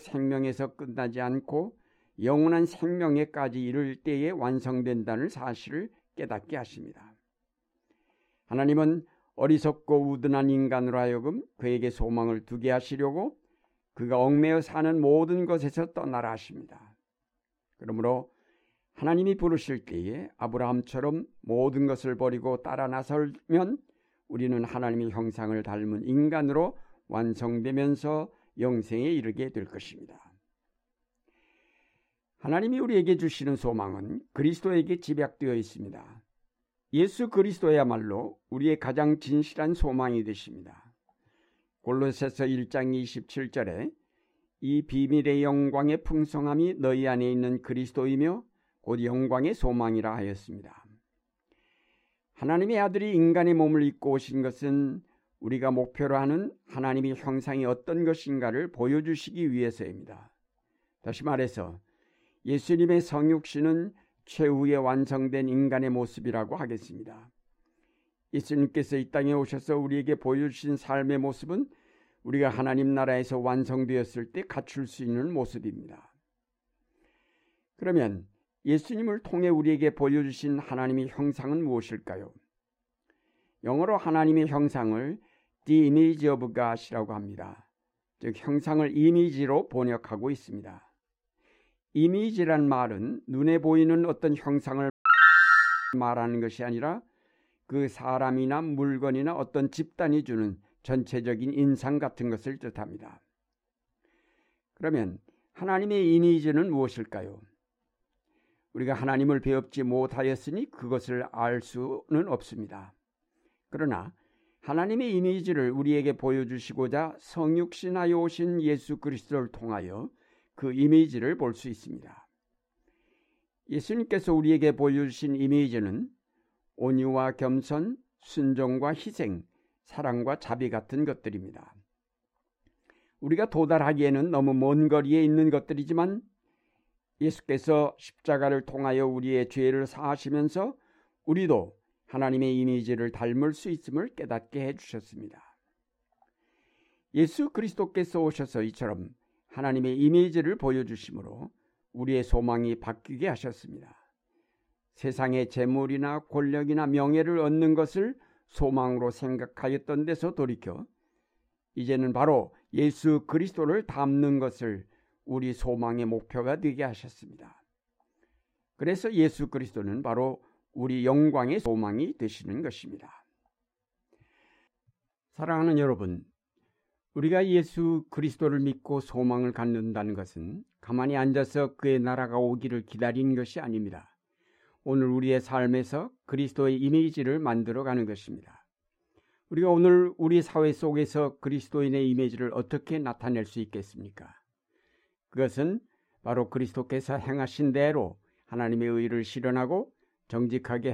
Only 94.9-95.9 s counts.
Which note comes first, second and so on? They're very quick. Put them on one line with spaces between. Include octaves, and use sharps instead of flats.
E6 F6 A#6 G6 A6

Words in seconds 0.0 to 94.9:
생명에서 끝나지 않고 영원한 생명에까지 이를 때에 완성된다는 사실을 깨닫게 하십니다. 하나님은 어리석고 우둔한 인간으로 하여금 그에게 소망을 두게 하시려고 그가 얽매여 사는 모든 것에서 떠나라 하십니다. 그러므로 하나님이 부르실 때에 아브라함처럼 모든 것을 버리고 따라 나설면 우리는 하나님의 형상을 닮은 인간으로 완성되면서 영생에 이르게 될 것입니다. 하나님이 우리에게 주시는 소망은 그리스도에게 집약되어 있습니다. 예수 그리스도야말로 우리의 가장 진실한 소망이 되십니다. 골로새서 1장 27절에 이 비밀의 영광의 풍성함이 너희 안에 있는 그리스도이며 곧 영광의 소망이라 하였습니다. 하나님의 아들이 인간의 몸을 입고 오신 것은 우리가 목표로 하는 하나님의 형상이 어떤 것인가를 보여주시기 위해서입니다. 다시 말해서 예수님의 성육신은 최후에 완성된 인간의 모습이라고 하겠습니다. 예수님께서 이 땅에 오셔서 우리에게 보여주신 삶의 모습은 우리가 하나님 나라에서 완성되었을 때 갖출 수 있는 모습입니다. 그러면 예수님을 통해 우리에게 보여주신 하나님의 형상은 무엇일까요? 영어로 하나님의 형상을 The Image of God이라고 합니다. 즉 형상을 이미지로 번역하고 있습니다. 이미지란 말은 눈에 보이는 어떤 형상을